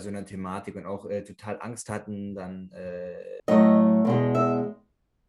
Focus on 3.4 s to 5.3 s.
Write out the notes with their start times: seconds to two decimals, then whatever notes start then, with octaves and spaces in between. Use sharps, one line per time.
3.48 A2 F#3 A3 D#5
4.05 E2 B2 G#3
4.35 E5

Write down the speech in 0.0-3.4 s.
so einer Thematik und auch äh, total Angst hatten, dann äh,